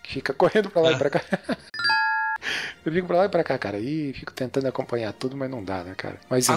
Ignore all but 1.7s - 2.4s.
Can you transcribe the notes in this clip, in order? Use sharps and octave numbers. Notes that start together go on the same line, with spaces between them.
A6
F6
G#6
A5